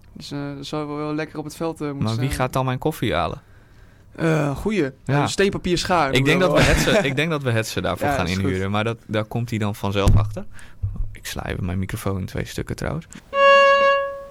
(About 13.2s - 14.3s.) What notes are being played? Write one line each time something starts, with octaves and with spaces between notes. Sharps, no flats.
C#5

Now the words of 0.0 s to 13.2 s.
Dus eh dat zou wel wel lekker op het veld eh, moeten Maar wie gaat dan mijn koffie halen? Eh, goeie. Ja. Schaar. Ik denk, dat we hetsen, ik denk dat we hetsen daarvoor Ja, gaan goed. inhuren. Maar dat, daar komt hij dan vanzelf achter. Ik sla even mijn microfoon in twee stukken trouwens.